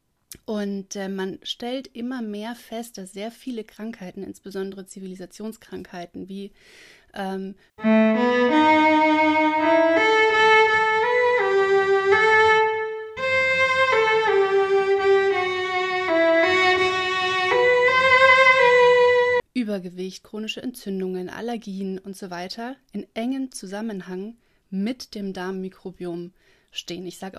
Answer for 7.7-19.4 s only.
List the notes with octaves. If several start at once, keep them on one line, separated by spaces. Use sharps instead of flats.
A3
B3
D#4
E4
A4
A4
A4
B4
G4
A4
C5
A4
G4
G4
F#4
E4
F#4
F#4
B4
C5
B4